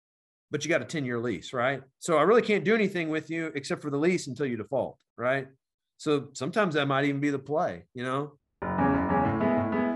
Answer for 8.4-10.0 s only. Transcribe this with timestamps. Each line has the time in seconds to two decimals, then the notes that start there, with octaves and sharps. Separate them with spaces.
8.62 F#1
8.78 E2 C#3 G#3 C#4
8.94 F#1
9.09 E2 C#3 G#3 C#4
9.25 A2
9.40 G#3 B3 E4
9.57 A2
9.72 G#3 B3 E4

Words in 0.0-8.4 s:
but you got a 10 year lease, right? So I really can't do anything with you except for the lease until you default, right? So sometimes that might even be the play, you know.